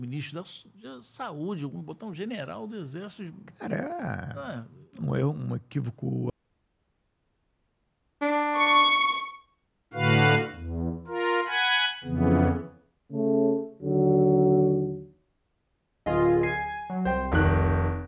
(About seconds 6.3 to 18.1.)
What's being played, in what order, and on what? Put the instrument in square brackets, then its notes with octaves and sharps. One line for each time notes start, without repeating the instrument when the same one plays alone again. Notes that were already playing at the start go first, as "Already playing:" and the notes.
[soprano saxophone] D4
[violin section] C#6
[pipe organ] A2 D3 F#4 B4 F5
E2
F4 A#4
F#5 G#5 B5
F2 C#3 E3 B3
[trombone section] C#3 A3
D#2 D3 F#3
[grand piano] D1 [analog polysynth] F4 G#4 D#5
[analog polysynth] G#5 [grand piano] C7
[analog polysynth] F#3
[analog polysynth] C2 [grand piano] C5 G5
[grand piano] F1 D#3 F#6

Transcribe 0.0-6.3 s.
ministro da, da Saúde, vamos botar um general do Exército. Cara, é Ah, um erro, um equívoco